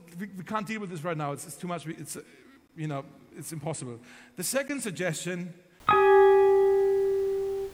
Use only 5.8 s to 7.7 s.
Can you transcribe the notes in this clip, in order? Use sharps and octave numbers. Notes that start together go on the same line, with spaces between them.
G4 G#5 D#6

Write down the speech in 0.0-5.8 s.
we, we can't deal with this right now. It's, it's too much. It's, you know, it's impossible. The second suggestion